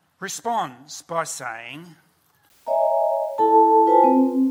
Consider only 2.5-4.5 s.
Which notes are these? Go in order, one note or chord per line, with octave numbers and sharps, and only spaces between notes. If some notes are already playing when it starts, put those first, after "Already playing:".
C#5 D#5 E5 G#5 A#5
E4 A4 A5
F4 B4 C5 G#5 A5
C4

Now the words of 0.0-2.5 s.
responds by saying,